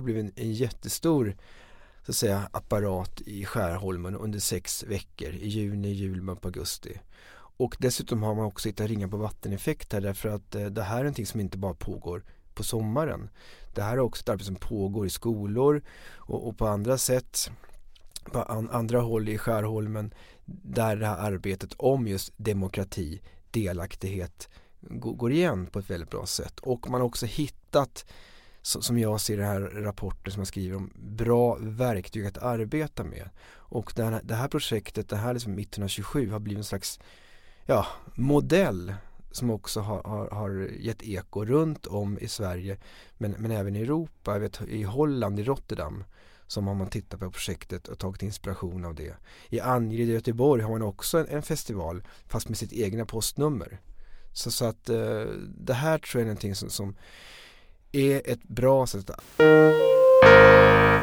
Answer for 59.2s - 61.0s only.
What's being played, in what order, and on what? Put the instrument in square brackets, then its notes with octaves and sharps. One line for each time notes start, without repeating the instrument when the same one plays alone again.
[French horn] D#3 [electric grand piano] A#4
[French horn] C5
[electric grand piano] G#1 A#4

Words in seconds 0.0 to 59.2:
det blivit en, en jättestor så att säga, apparat i Skärholmen under sex veckor i juni, juli, på augusti. Och dessutom har man också hittat ringar på vatteneffekt här därför att eh, det här är någonting som inte bara pågår på sommaren. Det här är också ett arbete som pågår i skolor och, och på andra sätt på an, andra håll i Skärholmen där det här arbetet om just demokrati, delaktighet går igen på ett väldigt bra sätt. Och man har också hittat som jag ser i den här rapporten som jag skriver om, bra verktyg att arbeta med. Och det här, det här projektet, det här liksom 1927 har blivit en slags ja, modell som också har, har, har gett eko runt om i Sverige men, men även i Europa, jag vet, i Holland, i Rotterdam som har man tittat på projektet och tagit inspiration av det. I Angered i Göteborg har man också en, en festival fast med sitt egna postnummer. Så, så att eh, det här tror jag är någonting som, som är ett bra sätt att